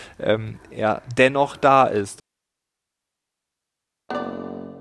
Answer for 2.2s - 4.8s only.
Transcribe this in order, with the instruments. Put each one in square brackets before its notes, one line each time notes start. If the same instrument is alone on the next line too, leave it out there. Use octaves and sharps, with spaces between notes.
[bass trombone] F#1 [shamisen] B3 D5